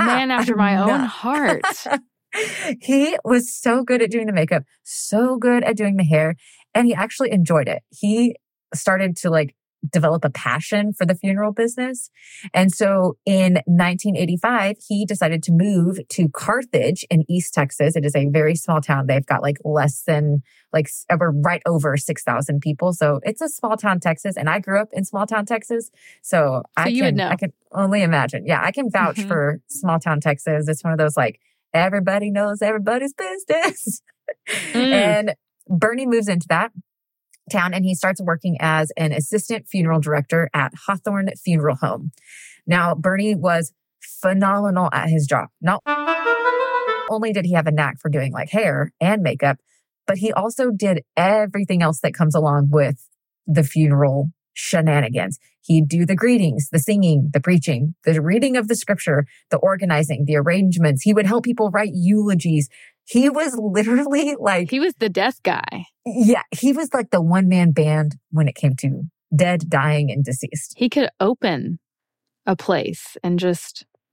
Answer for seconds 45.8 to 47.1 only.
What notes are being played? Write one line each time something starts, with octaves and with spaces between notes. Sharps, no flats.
D4
E4
A#4
B4
C5
B4
A4